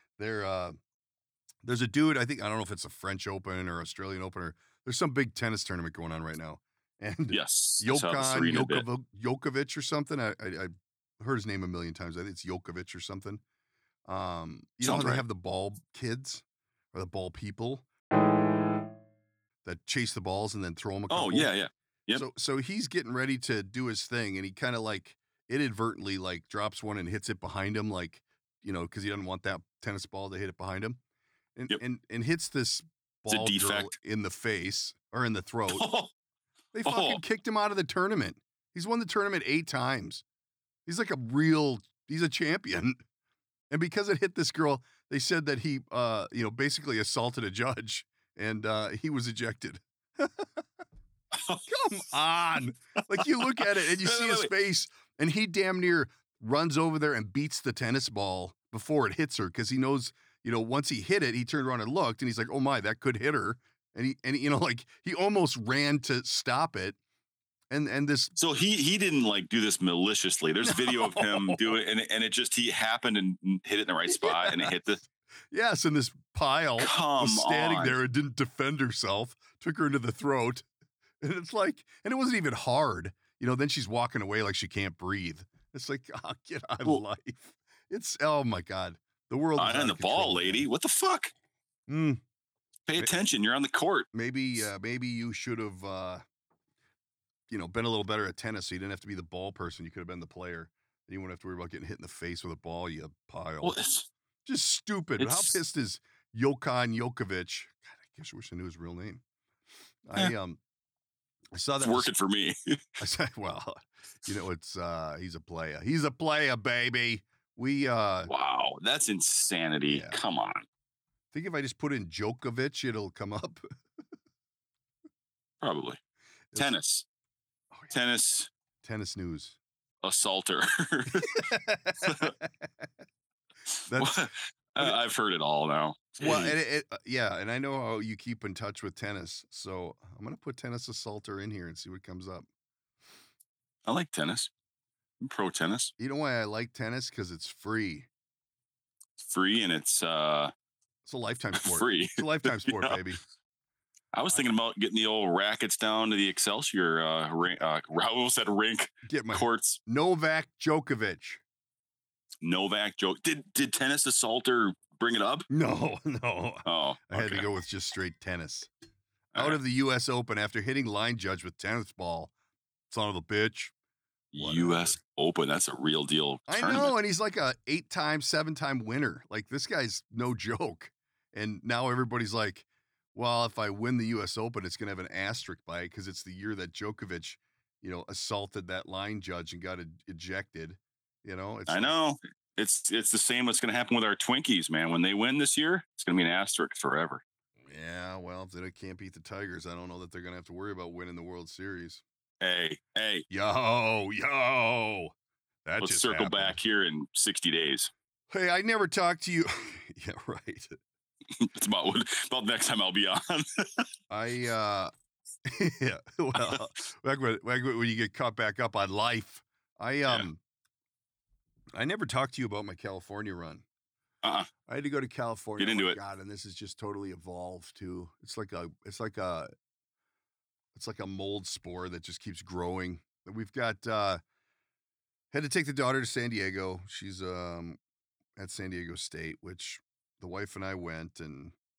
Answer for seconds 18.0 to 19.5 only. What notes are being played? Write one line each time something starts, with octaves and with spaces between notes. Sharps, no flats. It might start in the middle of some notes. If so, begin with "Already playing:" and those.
A2 E3 G#3 D#4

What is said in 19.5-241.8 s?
that chase the balls and then throw them. A Oh couple? yeah, yeah. Yep. So so he's getting ready to do his thing, and he kind of like inadvertently like drops one and hits it behind him, like you know, because he doesn't want that tennis ball to hit it behind him, and Yep. and and hits this ball in the face or in the throat. Oh, They fucking Oh. kicked him out of the tournament. He's won the tournament eight times. He's like a real, he's a champion. And because it hit this girl, they said that he, uh, you know, basically assaulted a judge and uh, he was ejected. Come on. Like you look at it and you see his face and he damn near runs over there and beats the tennis ball before it hits her because he knows, you know, once he hit it, he turned around and looked and he's like, oh my, that could hit her. And he, and you know, like he almost ran to stop it. And, and this, So he he didn't like do this maliciously. There's video of him No. do it, and and it just he happened and hit it in the right spot, and it hit the. yes, and this pile Come was standing on. there and didn't defend herself, took her into the throat. And it's like, and it wasn't even hard. You know, then she's walking away like she can't breathe. It's like, oh, get on Well- life. It's, oh my God. The world On out the of ball, lady. What the fuck? Mm, Pay attention. You're on the court. maybe, uh, maybe you should have, uh, you know, been a little better at tennis. So you didn't have to be the ball person. You could have been the player. Then you wouldn't have to worry about getting hit in the face with a ball, you pile. Well, it's, Just stupid. But how pissed is Jokan Djokovic? God, I guess I wish I knew his real name. I um I saw that It's working for me. I said, well, you know, it's uh he's a player. He's a player, baby. We uh wow, that's insanity. Yeah. Come on. I think if I just put in Djokovic, it'll come up. Probably. Tennis. Tennis Tennis news. assaulter. I- I've heard it all now. well, and it, it, uh, yeah, and I know how you keep in touch with tennis, so I'm gonna put tennis assaulter in here and see what comes up. I like tennis. I'm pro tennis. You know why I like tennis? Because it's free. It's free and it's uh It's a lifetime sport. free. It's a lifetime sport, Yeah. baby. I was thinking about getting the old rackets down to the Excelsior uh, rink, uh almost said rink Get my courts. Novak Djokovic. Novak joke. Did did tennis assaulter bring it up? No, no. Oh, I had to go with just straight tennis. All Out right. of the U.S. Open after hitting line judge with tennis ball. Son of a bitch. whatever. U.S. Open. That's a real deal. I know, and he's like a eight-time, seven-time winner. Like this guy's no joke. And now everybody's like, well, if I win the U.S. Open, it's going to have an asterisk by it because it's the year that Djokovic, you know, assaulted that line judge and got ejected. You know, it's I know. It's it's the same. What's going to happen with our Twinkies, man? When they win this year, it's going to be an asterisk forever. Yeah, well, if they can't beat the Tigers, I don't know that they're going to have to worry about winning the World Series. Hey, hey, Yo, yo. That let's just circle happened. back here in 60 days. Hey, I never talked to you. yeah, right. It's about what, about the next time I'll be on. I uh yeah, well, back when, back when you get caught back up on life. I Yeah. um I never talked to you about my California run. Uh-uh. I had to go to California. Get into oh it. God, and this is just totally evolved too. It's like a it's like a it's like a mold spore that just keeps growing. We've got uh had to take the daughter to San Diego. She's um at San Diego State, which the wife and I went and